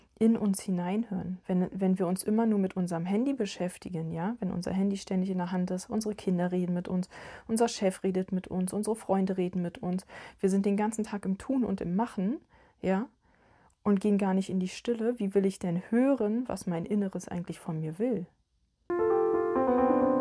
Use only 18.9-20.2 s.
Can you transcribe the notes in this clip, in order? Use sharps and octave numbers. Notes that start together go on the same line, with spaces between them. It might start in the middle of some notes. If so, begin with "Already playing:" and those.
Already playing: F4
A4
G4
F4
C4
B3
C4
D4
C4